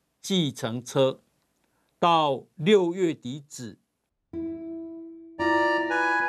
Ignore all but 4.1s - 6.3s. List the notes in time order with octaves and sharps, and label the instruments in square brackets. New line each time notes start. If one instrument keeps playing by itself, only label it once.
[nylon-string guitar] E4
[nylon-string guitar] E4 F4 [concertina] D5 A#5
[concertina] B4 G#5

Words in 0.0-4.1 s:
计程车。到六月底止，